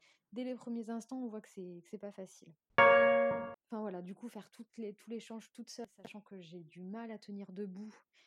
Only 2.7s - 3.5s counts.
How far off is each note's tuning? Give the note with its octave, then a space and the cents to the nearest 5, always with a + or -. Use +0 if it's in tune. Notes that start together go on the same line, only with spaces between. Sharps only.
A#3 +0 C#5 +0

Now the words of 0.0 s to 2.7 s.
Dès les premiers instants, on voit que c'est c'est pas facile.